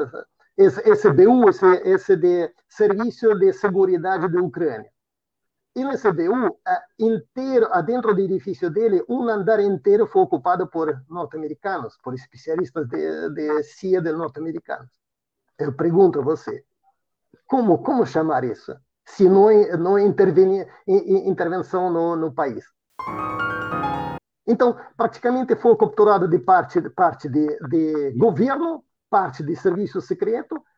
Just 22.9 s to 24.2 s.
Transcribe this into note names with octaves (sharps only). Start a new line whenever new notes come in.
C6
A#1 G#2 F3 C#6
D#6
C#6
F6
G6
F6
D#2 C#3 F3 D#6
G#5
A#5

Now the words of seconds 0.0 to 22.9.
esse, SBU, esse, de Serviço de Seguridade da Ucrânia, e no SBU, inteiro, dentro do edifício dele, um andar inteiro foi ocupado por norte-americanos, por especialistas de, de CIA norte-americanos. Eu pergunto a você, como, como chamar isso? Se não, não intervenir, intervenção no, no país.